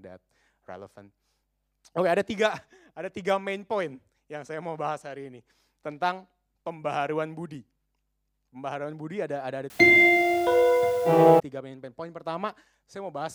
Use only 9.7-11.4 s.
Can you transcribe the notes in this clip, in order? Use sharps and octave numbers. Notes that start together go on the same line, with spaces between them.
F4 F5 C7
B4
D#3 E3 G4